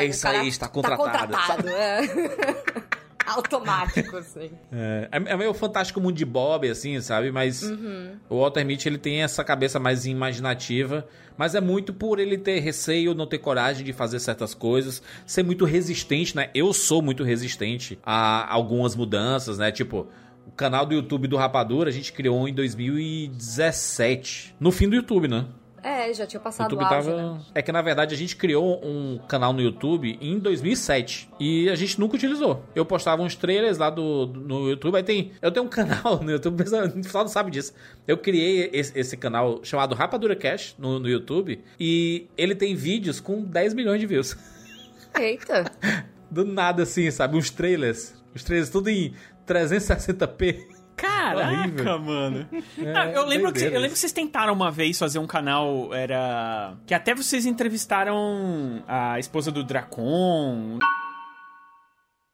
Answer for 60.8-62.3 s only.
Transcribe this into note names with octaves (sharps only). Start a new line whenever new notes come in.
A#5 C#6 F#6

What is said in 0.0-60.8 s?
isso aí, está contratado. Tá contratado, é. Automático, assim. É, é meio fantástico mundo de Bob, assim, sabe? Mas o Walter Mitty, ele tem essa cabeça mais imaginativa, mas é muito por ele ter receio, não ter coragem de fazer certas coisas, ser muito resistente, né? Eu sou muito resistente a algumas mudanças, né? Tipo, o canal do YouTube do Rapadura a gente criou em 2017. No fim do YouTube, né? É, já tinha passado YouTube auge, tava. né? É que na verdade a gente criou um canal no YouTube em 2007 e a gente nunca utilizou. Eu postava uns trailers lá do, do- no YouTube. Aí tem. Eu tenho um canal no YouTube, mas o pessoal não sabe disso. Eu criei esse, esse canal chamado Rapadura Cash no, no YouTube e ele tem vídeos com 10 milhões de views. Eita. Do nada assim, sabe? Uns trailers. Os trailers tudo em 360p. Caraca, mano. É, Não, eu, lembro que, eu lembro que vocês tentaram uma vez fazer um canal, era. Que até vocês entrevistaram a esposa do Dracon.